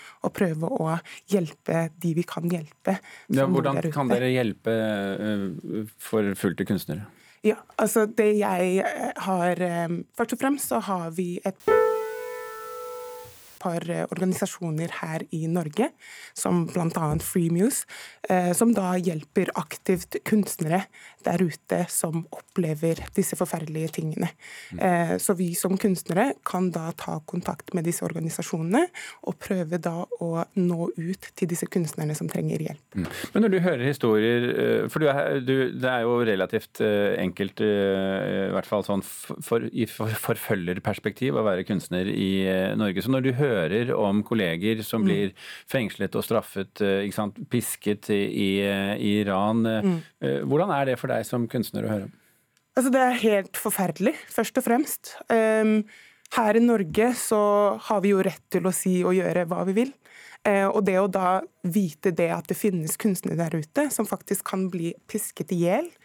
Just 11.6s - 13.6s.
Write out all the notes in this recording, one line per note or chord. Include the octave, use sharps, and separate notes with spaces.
A4 B4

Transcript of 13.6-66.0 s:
par eh, organisasjoner her i Norge, som bl.a. Freemuse, som da hjelper aktivt kunstnere der ute som opplever disse forferdelige tingene. Så vi som kunstnere kan da ta kontakt med disse organisasjonene og prøve da å nå ut til disse kunstnerne som trenger hjelp. Mm. Men når du hører historier, for du er, du, det er jo relativt enkelt, i hvert fall sånn for, i forfølgerperspektiv å være kunstner i eh, Norge. Så når du hører om kolleger som mm. blir fengslet og straffet, eh, sant, pisket i, i, Iran, eh, mm. hvordan er det for deg som kunstner å høre om? Altså, det er helt forferdelig, først og fremst. Um, her i Norge så har vi jo rett til å si og gjøre hva vi vil. Uh, og det å da vite det at det finnes kunstnere der ute som faktisk kan bli pisket i hjel,